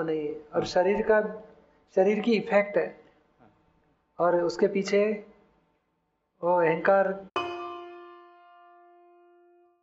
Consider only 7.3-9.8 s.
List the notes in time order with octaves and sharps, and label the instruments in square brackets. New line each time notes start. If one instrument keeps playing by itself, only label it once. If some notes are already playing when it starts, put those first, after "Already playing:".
[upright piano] F4 C6 D6 D#7 F#7